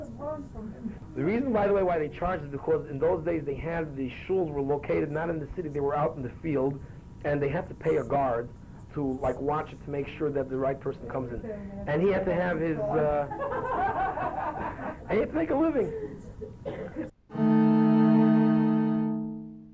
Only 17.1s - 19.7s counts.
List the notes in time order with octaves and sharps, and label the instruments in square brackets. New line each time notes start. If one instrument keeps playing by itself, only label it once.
[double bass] D#3 A3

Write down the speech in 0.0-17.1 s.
The word from him? The reason, by the way, why they charged is because in those days they had the shuls were located not in the city; they were out in the field, and they had to pay a guard to like watch it to make sure that the right person comes in, and he had to have his, uh, and he had to make a living.